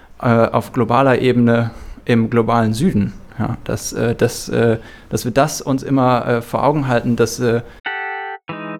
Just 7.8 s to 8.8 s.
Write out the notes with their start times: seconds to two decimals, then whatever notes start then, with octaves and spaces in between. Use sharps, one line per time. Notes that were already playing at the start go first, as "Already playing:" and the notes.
7.86 G4 A4 F#5
8.49 E3 G#3 D#4